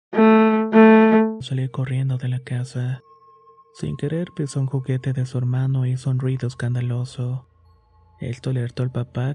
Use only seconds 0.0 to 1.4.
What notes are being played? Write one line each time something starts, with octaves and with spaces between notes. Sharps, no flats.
A3
A3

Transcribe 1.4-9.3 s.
salir corriendo de la casa. Sin querer pisó un juguete de su hermano y hizo un ruido escandaloso. Esto alertó al papá,